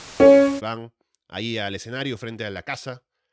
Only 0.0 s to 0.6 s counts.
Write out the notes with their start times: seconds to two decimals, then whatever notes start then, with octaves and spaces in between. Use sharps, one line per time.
0.20 C#4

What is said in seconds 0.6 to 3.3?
van ahí al escenario frente a la casa